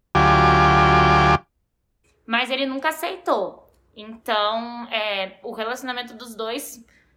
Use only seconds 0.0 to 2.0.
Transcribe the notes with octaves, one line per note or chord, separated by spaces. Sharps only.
D2 F#3 F4 G4 G#5 D6